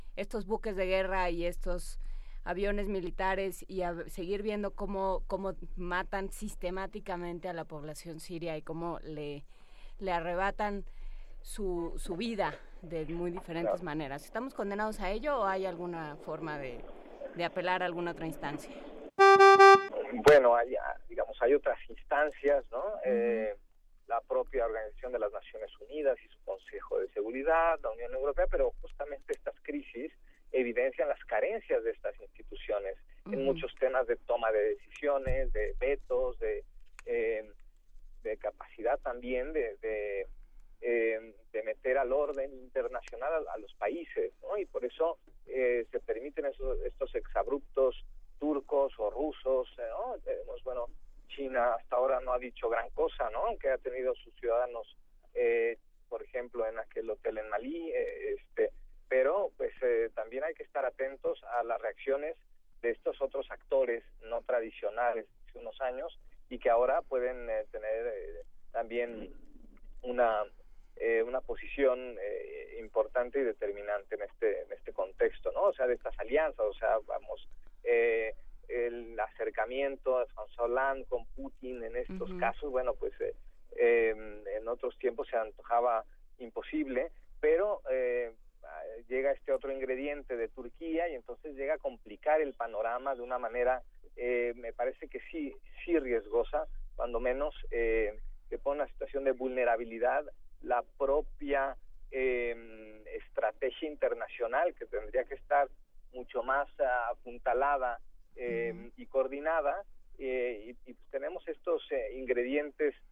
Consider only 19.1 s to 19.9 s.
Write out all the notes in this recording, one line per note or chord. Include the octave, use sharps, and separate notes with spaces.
G4
G4
G4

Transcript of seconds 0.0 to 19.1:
estos buques de guerra y estos aviones militares y a seguir viendo cómo, cómo matan sistemáticamente a la población siria y cómo le, le arrebatan su, su vida de muy diferentes claro. maneras. ¿Estamos condenados a ello o hay alguna forma de, de apelar a alguna otra instancia?